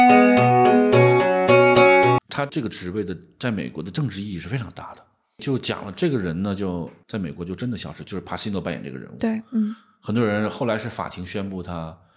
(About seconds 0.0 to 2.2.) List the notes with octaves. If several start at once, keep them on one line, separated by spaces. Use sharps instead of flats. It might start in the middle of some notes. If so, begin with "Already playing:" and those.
Already playing: B3
G#3
B2
G#3
B2 C#4
F#3
B2 C#4
F#3 C#4
B2